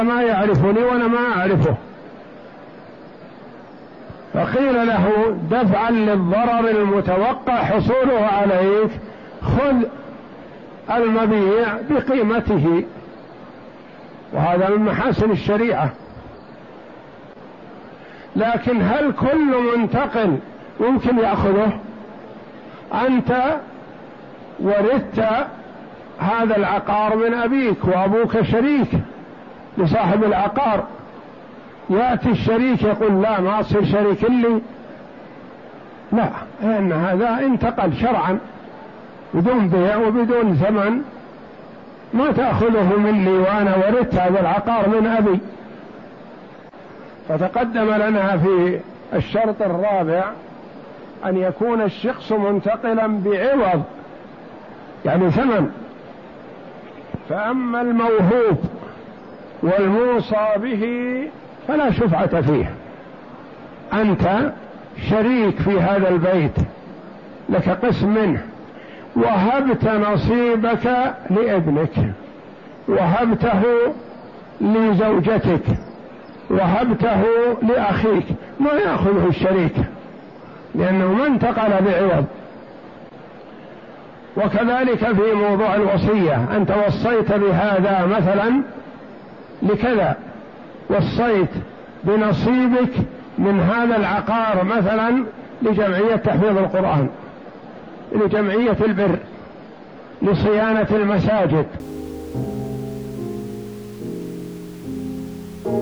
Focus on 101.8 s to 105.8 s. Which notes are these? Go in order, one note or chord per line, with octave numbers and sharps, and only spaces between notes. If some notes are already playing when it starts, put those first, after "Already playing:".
Already playing: D#2 D#3 C4 G#4
C2 C3 G#3 C4
A#2 G#3 C4 F4
C3 F3 A#3 D#4 G#4
F2 C3 G#3 C4
A#2 A#3 G#4 D#5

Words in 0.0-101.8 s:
ما يعرفني وأنا ما أعرفه. فقيل له دفعا للضرر المتوقع حصوله عليك خذ المبيع بقيمته. وهذا من محاسن الشريعة. لكن هل كل منتقل ممكن يأخذه؟ أنت ورثت هذا العقار من أبيك وأبوك شريك لصاحب العقار. يأتي الشريك يقول لا ما أصير شريك لي. لا لأن هذا انتقل شرعا بدون بيع وبدون ثمن ما تأخذه مني وأنا ورثت هذا العقار من أبي. فتقدم لنا في الشرط الرابع أن يكون الشخص منتقلا بعوض يعني ثمن. فأما الموهوب والموصى به فلا شفعة فيه. أنت شريك في هذا البيت لك قسم منه. وهبت نصيبك لابنك وهبته لزوجتك وهبته لأخيك. ما يأخذه الشريك؟ لأنه ما انتقل بعوض. وكذلك في موضوع الوصية أنت وصيت بهذا مثلا لكذا. وصيت بنصيبك من هذا العقار مثلا لجمعية تحفيظ القرآن لجمعية البر لصيانة المساجد